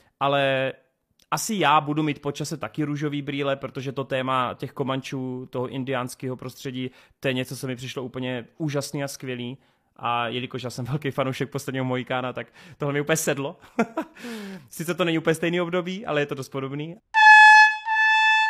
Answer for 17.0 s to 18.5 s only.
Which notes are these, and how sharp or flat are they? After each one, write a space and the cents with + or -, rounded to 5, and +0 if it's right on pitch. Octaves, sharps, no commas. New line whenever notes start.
A5 -45
A5 -10